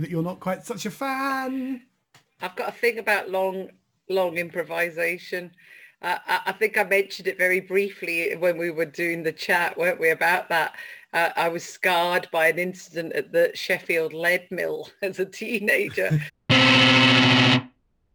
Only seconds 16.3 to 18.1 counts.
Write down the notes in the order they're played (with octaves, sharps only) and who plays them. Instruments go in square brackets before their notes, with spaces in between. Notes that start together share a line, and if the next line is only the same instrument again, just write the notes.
[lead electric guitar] B2 C4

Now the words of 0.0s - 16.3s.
that you're not quite such a fan I've got a thing about long, long improvisation. Uh, I, I think I mentioned it very briefly when we were doing the chat, weren't we, about that? Uh, I was scarred by an incident at the Sheffield Leadmill as a teenager.